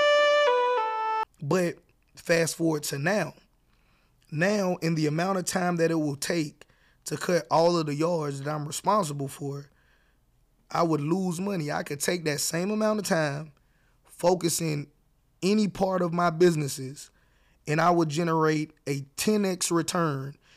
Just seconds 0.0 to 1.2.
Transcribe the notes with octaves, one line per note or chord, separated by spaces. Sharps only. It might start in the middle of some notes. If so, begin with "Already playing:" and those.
Already playing: D5
B4
A4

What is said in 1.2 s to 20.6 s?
But fast forward to now now, in the amount of time that it will take to cut all of the yards that I'm responsible for, I would lose money. I could take that same amount of time, focus in any part of my businesses, and I would generate a 10x return